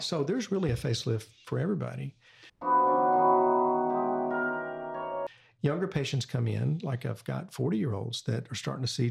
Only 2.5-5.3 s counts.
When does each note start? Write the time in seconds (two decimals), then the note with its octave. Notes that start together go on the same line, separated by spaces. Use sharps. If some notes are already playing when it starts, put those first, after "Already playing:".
2.61 F3 B3 D4 F#4
2.84 B2 D#3 C#4 D4
3.13 D#3 E3 F#4
3.90 G#3 G4
4.30 A#4
4.94 C#5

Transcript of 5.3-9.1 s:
Younger patients come in, like I've got 40 year olds that are starting to see